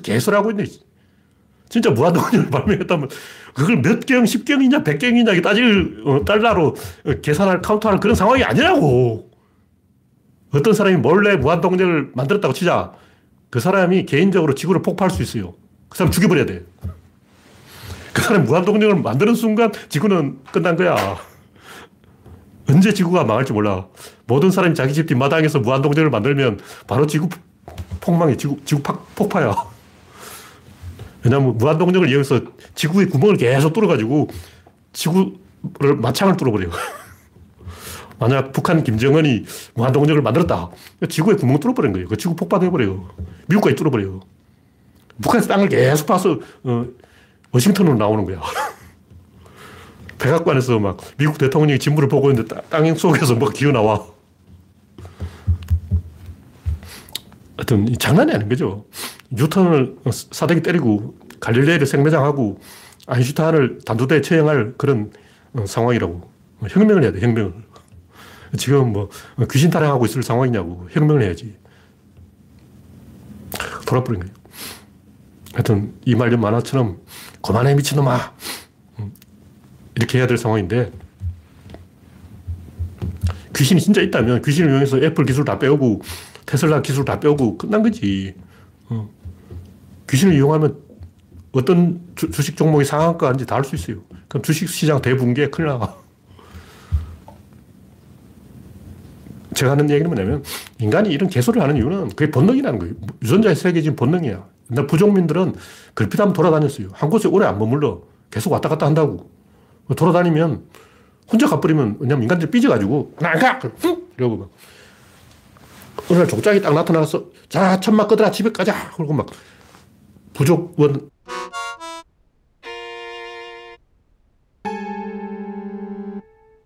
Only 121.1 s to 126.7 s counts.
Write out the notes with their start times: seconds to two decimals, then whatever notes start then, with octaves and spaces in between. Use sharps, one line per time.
121.28 F3 F#3 B3
121.53 A#4 C#5 F5
121.80 E4
122.63 F4 A#4
124.65 G3 G#3 A4 G#5